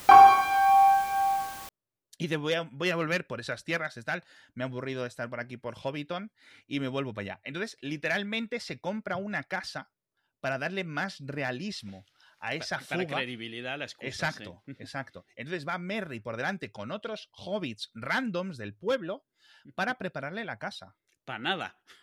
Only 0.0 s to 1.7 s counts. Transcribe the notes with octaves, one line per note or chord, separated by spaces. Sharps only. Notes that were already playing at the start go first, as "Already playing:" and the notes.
G5 C#6